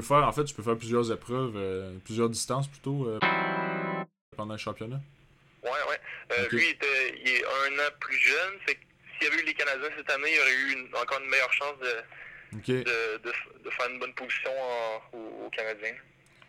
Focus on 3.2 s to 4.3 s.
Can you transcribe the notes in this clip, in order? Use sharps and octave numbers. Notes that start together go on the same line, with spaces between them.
E3 F#3 G3 C4 D#4 E4